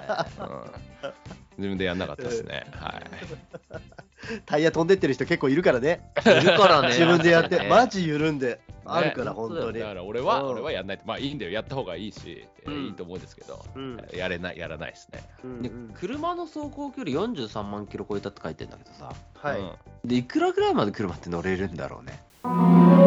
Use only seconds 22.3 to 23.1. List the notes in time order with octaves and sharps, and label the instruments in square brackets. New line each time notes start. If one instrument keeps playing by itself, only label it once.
[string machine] F3 G#3 C4 [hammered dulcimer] B3
[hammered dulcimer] A#3
B3
C#4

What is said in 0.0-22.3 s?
うん自分でやんなかったですね。はい。タイヤ飛んでってる人結構いるからね。いるからね。自分でやって、ねマジ緩んで。あるから、本当にだ。から俺は、うん俺はやんないと。まあいいんだよ、やった方がいいし、うんいいと思うんですけど、うんやれない、やらないですね。うんで車の走行距離43万キロ超えたって書いてんだけどさ。はい。うんで、いくらぐらいまで車って乗れるんだろうね。